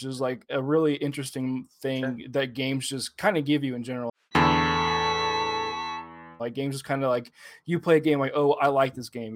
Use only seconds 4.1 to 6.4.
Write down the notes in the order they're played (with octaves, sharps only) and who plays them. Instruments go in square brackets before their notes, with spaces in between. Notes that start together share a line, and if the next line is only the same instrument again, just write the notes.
[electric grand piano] E2 [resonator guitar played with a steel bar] A2 D3 [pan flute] A5 [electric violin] C#6 B6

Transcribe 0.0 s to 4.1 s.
is like a really interesting thing that games just kind of give you in general.